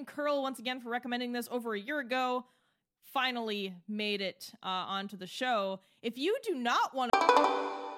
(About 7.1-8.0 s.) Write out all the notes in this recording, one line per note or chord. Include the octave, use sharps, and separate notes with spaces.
G4
E4
B4
D4
G4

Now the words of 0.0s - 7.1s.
Curl, once again for recommending this over a year ago. Finally made it uh, onto the show. If you do not want